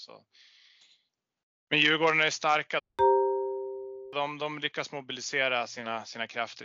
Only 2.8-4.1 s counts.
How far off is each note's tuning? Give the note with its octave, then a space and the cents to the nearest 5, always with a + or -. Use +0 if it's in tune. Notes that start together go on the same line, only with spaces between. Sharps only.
G4 +0 C5 +0 A#5 +0